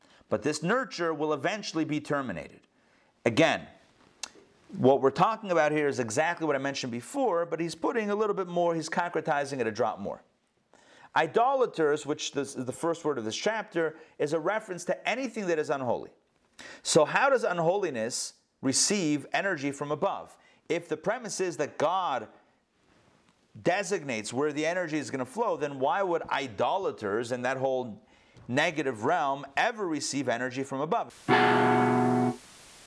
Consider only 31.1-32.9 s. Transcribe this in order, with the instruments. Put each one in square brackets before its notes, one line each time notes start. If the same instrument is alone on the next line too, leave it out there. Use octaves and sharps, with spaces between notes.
[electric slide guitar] B2 F4 F#4 G#4 A5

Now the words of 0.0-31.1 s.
But this nurture will eventually be terminated. Again, what we're talking about here is exactly what I mentioned before, but he's putting a little bit more, he's concretizing it a drop more. Idolaters, which is the first word of this chapter, is a reference to anything that is unholy. So, how does unholiness receive energy from above? if the premise is that God designates where the energy is going to flow, then why would idolaters and that whole negative realm ever receive energy from above?